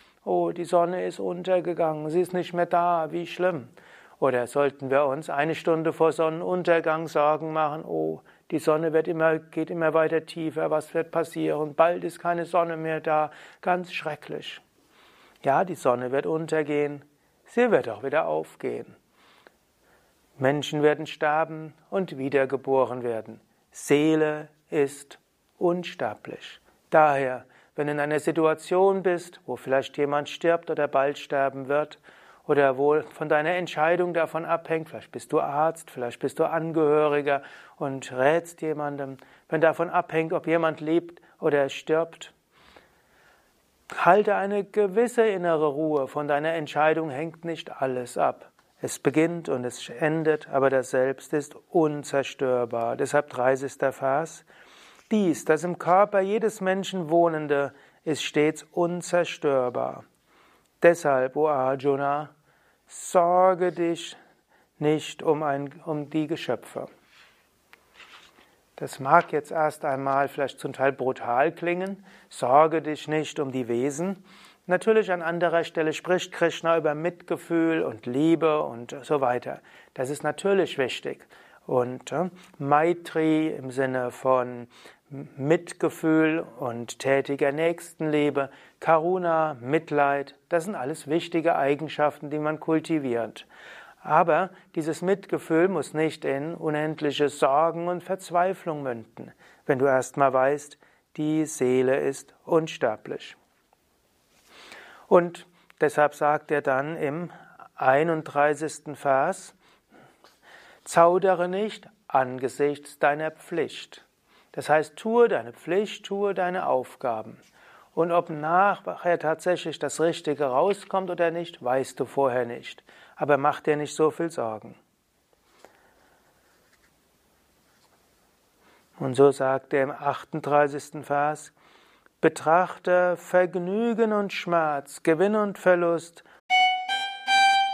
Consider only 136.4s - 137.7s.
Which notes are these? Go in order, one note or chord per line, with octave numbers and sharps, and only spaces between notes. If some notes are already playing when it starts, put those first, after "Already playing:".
F#5
G5
G5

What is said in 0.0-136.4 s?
Oh, die Sonne ist untergegangen, sie ist nicht mehr da, wie schlimm. Oder sollten wir uns eine Stunde vor Sonnenuntergang Sorgen machen, oh, die Sonne wird immer, geht immer weiter tiefer, was wird passieren? Bald ist keine Sonne mehr da, ganz schrecklich. Ja, die Sonne wird untergehen, sie wird auch wieder aufgehen. Menschen werden sterben und wiedergeboren werden. Seele ist unsterblich. Daher, wenn du in einer Situation bist, wo vielleicht jemand stirbt oder bald sterben wird, oder wohl von deiner Entscheidung davon abhängt, vielleicht bist du Arzt, vielleicht bist du Angehöriger und rätst jemandem, wenn davon abhängt, ob jemand lebt oder stirbt. Halte eine gewisse innere Ruhe, von deiner Entscheidung hängt nicht alles ab. Es beginnt und es endet, aber das Selbst ist unzerstörbar. Deshalb 30. Vers. Dies, das im Körper jedes Menschen Wohnende, ist stets unzerstörbar. Deshalb, o Arjuna, sorge dich nicht um, ein, um die Geschöpfe. Das mag jetzt erst einmal vielleicht zum Teil brutal klingen. Sorge dich nicht um die Wesen. Natürlich an anderer Stelle spricht Krishna über Mitgefühl und Liebe und so weiter. Das ist natürlich wichtig. Und äh, Maitri im Sinne von Mitgefühl und tätiger Nächstenliebe, Karuna, Mitleid, das sind alles wichtige Eigenschaften, die man kultiviert. Aber dieses Mitgefühl muss nicht in unendliche Sorgen und Verzweiflung münden, wenn du erstmal weißt, die Seele ist unsterblich. Und deshalb sagt er dann im 31. Vers, zaudere nicht angesichts deiner Pflicht. Das heißt, tue deine Pflicht, tue deine Aufgaben. Und ob nachher tatsächlich das Richtige rauskommt oder nicht, weißt du vorher nicht. Aber mach dir nicht so viel Sorgen. Und so sagt er im 38. Vers, betrachte Vergnügen und Schmerz, Gewinn und Verlust